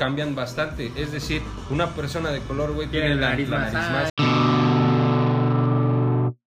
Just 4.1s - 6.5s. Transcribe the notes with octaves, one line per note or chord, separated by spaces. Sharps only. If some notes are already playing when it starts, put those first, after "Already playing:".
B2 D3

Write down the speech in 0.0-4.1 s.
cambian bastante. Es decir, una persona de color, güey, Tiene tiene la nariz la más nariz más